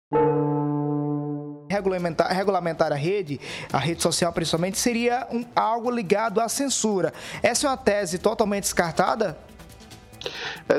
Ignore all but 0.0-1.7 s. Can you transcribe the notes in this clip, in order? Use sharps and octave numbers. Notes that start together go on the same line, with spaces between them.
D3 D#4 A#4 C5